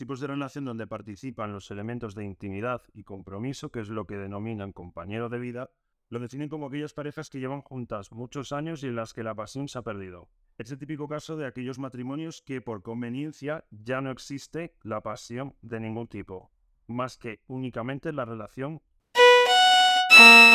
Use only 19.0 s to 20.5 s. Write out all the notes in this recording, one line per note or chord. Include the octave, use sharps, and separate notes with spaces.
B4
F#5
A#3 E6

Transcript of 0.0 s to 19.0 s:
tipos de relación donde participan los elementos de intimidad y compromiso, que es lo que denominan compañero de vida, lo definen como aquellas parejas que llevan juntas muchos años y en las que la pasión se ha perdido. Es el típico caso de aquellos matrimonios que por conveniencia ya no existe la pasión de ningún tipo, más que únicamente la relación